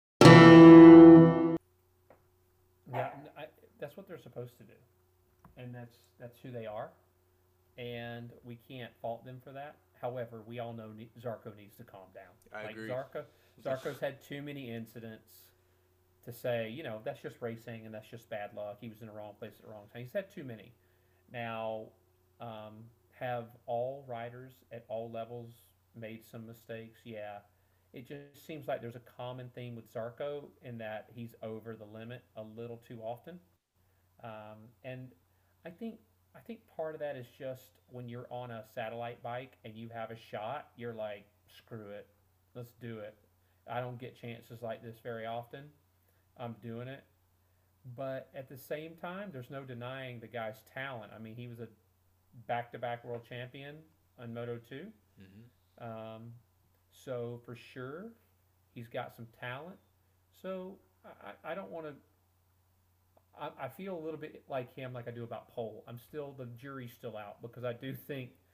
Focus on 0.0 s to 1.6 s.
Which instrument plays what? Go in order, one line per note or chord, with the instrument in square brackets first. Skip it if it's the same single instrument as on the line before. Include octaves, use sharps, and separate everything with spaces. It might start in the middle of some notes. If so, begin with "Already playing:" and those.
[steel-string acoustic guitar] F2 E3